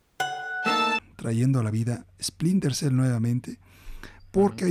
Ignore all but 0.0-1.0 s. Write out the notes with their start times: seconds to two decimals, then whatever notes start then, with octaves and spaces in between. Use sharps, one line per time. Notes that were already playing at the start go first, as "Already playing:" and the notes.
0.20 F#5
0.66 A3 A#3 D#4 A5 E6